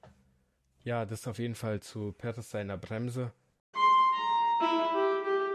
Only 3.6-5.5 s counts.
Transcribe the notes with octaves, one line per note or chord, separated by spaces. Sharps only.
C6
A#5
E4
G4
G4